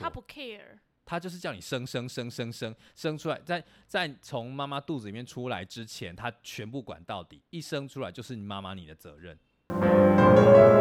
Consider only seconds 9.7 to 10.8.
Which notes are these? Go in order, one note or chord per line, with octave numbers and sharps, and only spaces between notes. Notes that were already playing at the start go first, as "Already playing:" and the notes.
Already playing: G2 F3 C4
G2 F3 C4
C2 A#2 G#3 C5
C#5
C2 A#2 G#3 E5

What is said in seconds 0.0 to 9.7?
他不 care。他就是叫你生生生生生生出来，在在从妈妈肚子里面出来之前，他全部管到底。一生出来就是你妈妈你的责任。